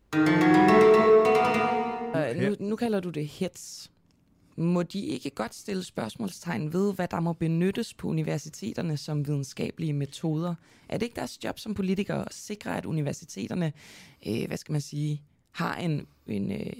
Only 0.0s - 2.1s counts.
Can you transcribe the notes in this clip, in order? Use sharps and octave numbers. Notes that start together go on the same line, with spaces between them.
D#3
F3
F#3
G3
A3
A#3
A3
B3
A#3
B3
A#3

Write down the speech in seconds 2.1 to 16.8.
her, her, nu, nu kalder du det hets. Må de ikke godt stille spørgsmålstegn ved, hvad der må benyttes på universiteterne som videnskabelige metoder? Er det ikke deres job som politikere at sikre, at universiteterne, øh, hvad skal man sige, har en, en, øh,